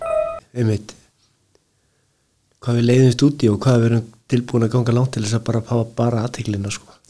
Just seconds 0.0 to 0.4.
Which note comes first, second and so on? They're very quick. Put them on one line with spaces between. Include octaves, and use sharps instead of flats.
E5 D#6 D#5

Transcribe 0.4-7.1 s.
einmitt hvað við leiðumst út í og hvað við erum tilbúin að ganga langt til þess að bara hafa bara aðteklina sko.